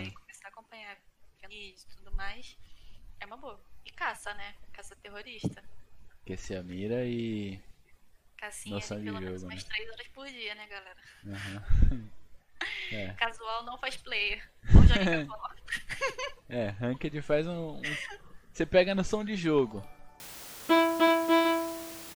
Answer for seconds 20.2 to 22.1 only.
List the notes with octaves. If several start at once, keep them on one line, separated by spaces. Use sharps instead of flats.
E4
E4
E4